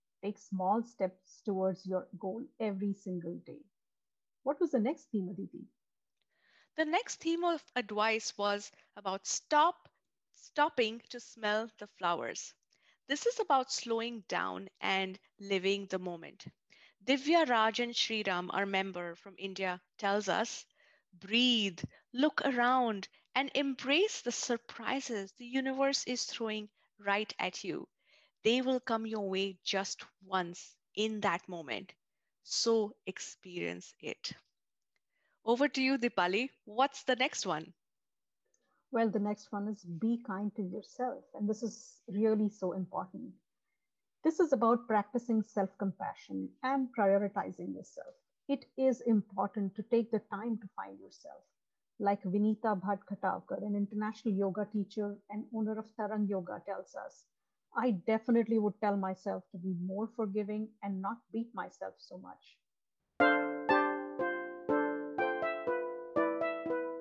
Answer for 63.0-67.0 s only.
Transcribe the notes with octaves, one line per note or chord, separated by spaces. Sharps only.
D4 A4 C5 F5
D4 G4 C5 A5
F4 C5
D4 A4 C5
F4 A4 C5 G5
E5
F4 B4
E4 B4 D5
E5
E4 B4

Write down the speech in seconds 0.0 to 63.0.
Take small steps towards your goal every single day. What was the next theme, Aditi? The next theme of advice was about stop stopping to smell the flowers. This is about slowing down and living the moment. Divya Raj and Sriram, our member from India, tells us breathe, look around, and embrace the surprises the universe is throwing right at you. They will come your way just once in that moment. So experience it. Over to you, Deepali. What's the next one? Well, the next one is be kind to yourself. And this is really so important. This is about practicing self compassion and prioritizing yourself. It is important to take the time to find yourself. Like Vinita Bhatt Khatavkar, an international yoga teacher and owner of Tarang Yoga, tells us, I definitely would tell myself to be more forgiving and not beat myself so much.